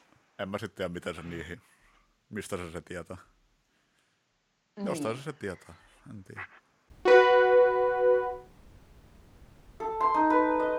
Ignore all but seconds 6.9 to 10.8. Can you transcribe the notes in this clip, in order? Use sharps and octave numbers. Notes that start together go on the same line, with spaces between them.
F#4 B4
A4
C6
D#4
B4
D#5